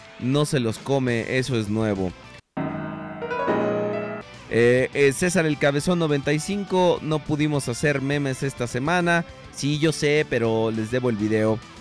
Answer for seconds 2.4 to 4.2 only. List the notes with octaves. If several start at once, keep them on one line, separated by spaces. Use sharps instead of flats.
G#1 F#2 D#3
A#4
B4
C#5
A#1 A#2 G#3 D#4 D#5
E5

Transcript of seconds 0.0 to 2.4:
no se los come, eso es nuevo.